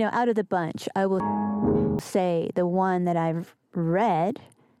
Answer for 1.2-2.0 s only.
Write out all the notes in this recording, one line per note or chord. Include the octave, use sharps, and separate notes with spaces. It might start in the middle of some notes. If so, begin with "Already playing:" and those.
Already playing: G#2 G#5 A#5 C#6
F1 D#2 D#3 G#3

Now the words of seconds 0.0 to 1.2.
know, out of the bunch, I will